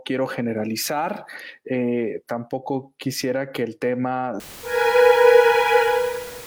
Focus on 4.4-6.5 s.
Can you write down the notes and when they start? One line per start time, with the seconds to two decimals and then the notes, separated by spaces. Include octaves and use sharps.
4.61 A#4 B4 G#5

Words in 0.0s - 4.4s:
quiero generalizar, eh, tampoco quisiera que el tema